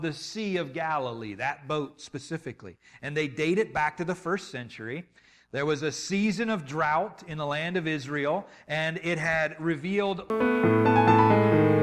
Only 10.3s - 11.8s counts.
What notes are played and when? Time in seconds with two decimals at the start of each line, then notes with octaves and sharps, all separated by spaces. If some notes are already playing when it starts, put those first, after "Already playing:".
Already playing: A3 C#6
10.40 B3
10.63 A2
10.85 B3 A5
10.96 G#5
11.07 A2 A5
11.18 B5
11.30 G#3
11.52 D#3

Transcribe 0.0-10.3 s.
the Sea of Galilee, that boat specifically. And they date it back to the first century. There was a season of drought in the land of Israel, and it had revealed